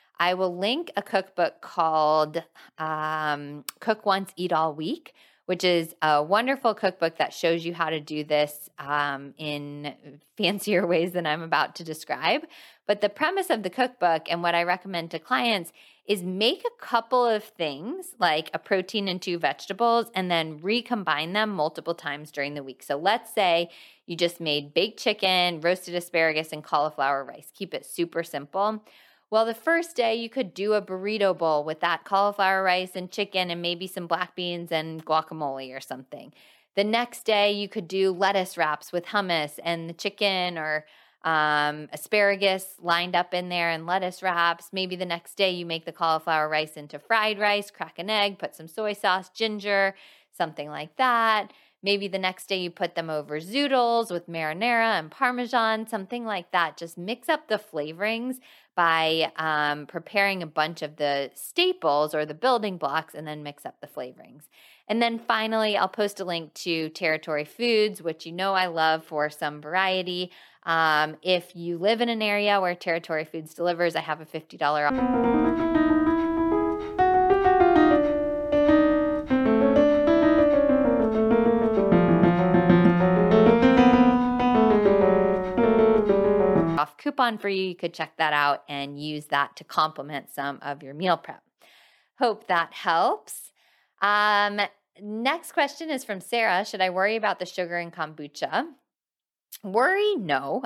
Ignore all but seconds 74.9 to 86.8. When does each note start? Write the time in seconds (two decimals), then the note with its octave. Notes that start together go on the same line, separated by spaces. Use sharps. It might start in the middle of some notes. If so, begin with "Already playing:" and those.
Already playing: C4
74.98 B3
75.13 A#3
75.24 A#3
75.34 D#4
75.44 E4
75.60 E4
75.75 D#4
75.90 D#4
76.06 E4
76.37 E4
76.52 G#4
76.99 F#4
77.14 F#4
77.30 G4
77.45 F#4
77.60 F4
77.76 D#4
77.91 D4
78.52 D4
78.68 D#4
79.30 C4
79.45 A3
79.61 C#4
79.76 D4
80.07 E4
80.22 D#4
80.38 D4
80.53 C#4
80.69 C4
80.84 A#3
80.99 A3
81.15 A3
81.31 A#3
81.46 A#3
81.62 A3
81.77 G3
81.92 F3
82.08 E3
82.23 F3
82.39 F#3
82.54 F3
82.69 F3
82.85 F3
83.00 F#3
83.16 G#3
83.31 A3
83.46 A#3
83.62 C4
83.77 B3
83.93 B3
84.39 B3
84.55 A3
84.70 G#3
84.85 G3
85.01 F#3
85.57 A#3
85.63 A3
85.79 A3
85.94 G#3
86.09 G3
86.24 G#3
86.40 F#3
86.55 E3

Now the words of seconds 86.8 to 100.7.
off coupon for you. You could check that out and use that to complement some of your meal prep. Hope that helps. Um, next question is from Sarah Should I worry about the sugar in kombucha? Worry, no.